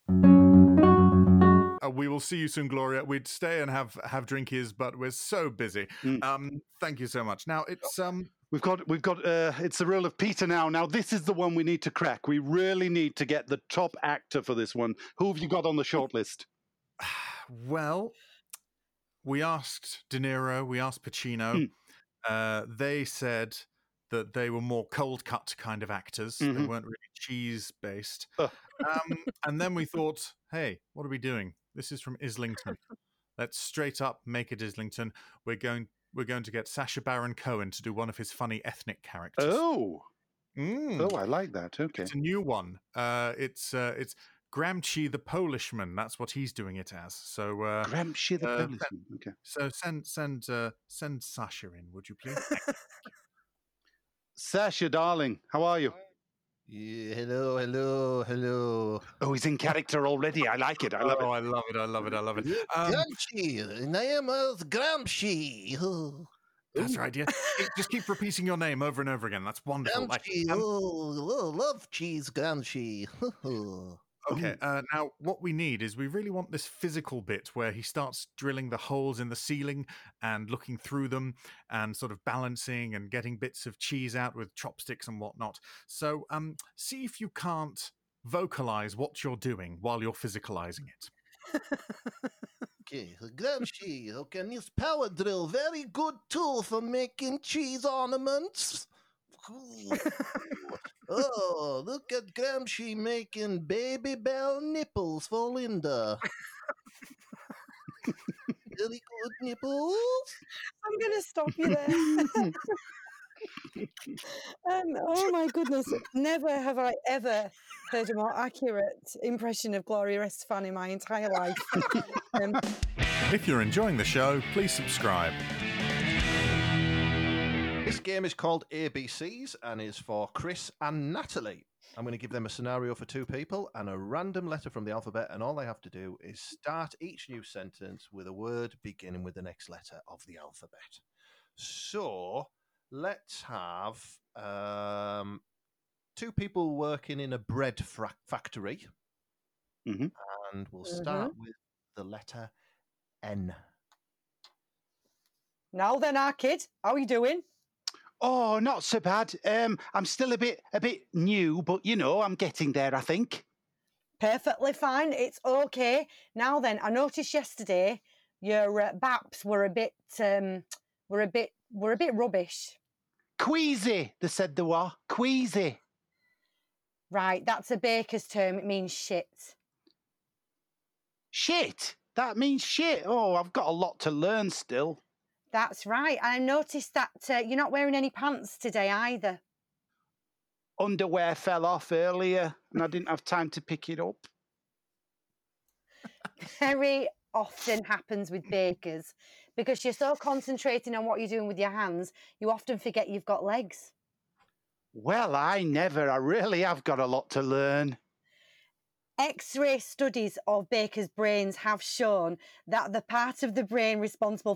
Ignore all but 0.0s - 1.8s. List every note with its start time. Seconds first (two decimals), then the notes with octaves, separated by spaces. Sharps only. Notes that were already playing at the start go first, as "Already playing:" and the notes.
0.09 F#2
0.23 F#3 C#4
0.38 F#2
0.53 F#2
0.67 F#2
0.77 D#4
0.83 F#2 F#4
0.97 F#2
1.12 F#2
1.27 F#2
1.41 G#3 F#4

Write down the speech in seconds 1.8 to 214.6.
Uh, we will see you soon, Gloria. We'd stay and have have drinkies, but we're so busy. Mm. Um, thank you so much. Now it's um, We've got, we've got. Uh, it's the role of Peter now. Now this is the one we need to crack. We really need to get the top actor for this one. Who have you got on the shortlist? well, we asked De Niro, we asked Pacino. Uh, they said that they were more cold cut kind of actors. They Mhm. weren't really cheese based. Um, and then we thought, hey, what are we doing? This is from Islington. Let's straight up make it Islington. We're going. We're going to get Sacha Baron Cohen to do one of his funny ethnic characters. Oh, Mm. Oh, I like that. Okay. It's a new one. Uh, it's uh, it's Gramsci the Polishman. That's what he's doing it as. So uh, Gramsci the uh, policeman. Okay. so send send uh, send Sacha in, would you please? Sacha, darling, how are you? Yeah, hello, hello, hello. Oh, he's in character already. I like it. I love oh, it. I love it. I love it. I love it. Um, Gramsci, and I am a Gramsci. Oh, that's right. Yeah, just keep repeating your name over and over again. That's wonderful. Like, Gramsci, um, oh, oh, love cheese, Gramsci. Okay, uh, now what we need is we really want this physical bit where he starts drilling the holes in the ceiling and looking through them and sort of balancing and getting bits of cheese out with chopsticks and whatnot. So, um, see if you can't vocalize what you're doing while you're physicalizing it. Okay, Gramsci, okay, this power drill, very good tool for making cheese ornaments. Ooh. oh, look at Gramsci making Babybel nipples for Linda. very good nipples. I'm going to stop you there. um, oh my goodness. Never have I ever heard a more accurate impression of Gloria Estefan in my entire life. um, If you're enjoying the show, please subscribe. This game is called ABCs and is for Chris and Natalie. I'm going to give them a scenario for two people and a random letter from the alphabet, and all they have to do is start each new sentence with a word beginning with the next letter of the alphabet. So let's have um, two people working in a bread fra- factory, Mhm. and we'll start with the letter N. now then, our kid, how are you doing? Oh, not so bad. Um, I'm still a bit a bit new, but you know, I'm getting there. I think. Perfectly fine. It's okay. Now then, I noticed yesterday your uh, baps were a bit, um, were a bit, were a bit rubbish. Queasy, they said they were. Queasy. Right, that's a baker's term. It means shit. Shit. That means shit. Oh, I've got a lot to learn still. That's right. I noticed that uh, you're not wearing any pants today either. Underwear fell off earlier, and I didn't have time to pick it up. Very often happens with bakers because you're so concentrating on what you're doing with your hands, you often forget you've got legs. Well, I never. I really have got a lot to learn. X ray studies of bakers' brains have shown that the part of the brain responsible